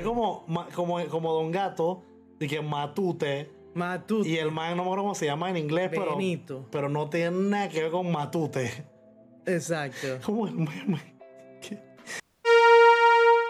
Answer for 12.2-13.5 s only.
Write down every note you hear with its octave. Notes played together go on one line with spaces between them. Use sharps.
A#4